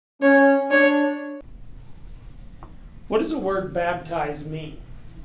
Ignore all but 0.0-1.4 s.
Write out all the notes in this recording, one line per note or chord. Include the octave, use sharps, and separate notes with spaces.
C#4 C#5
D4 C#5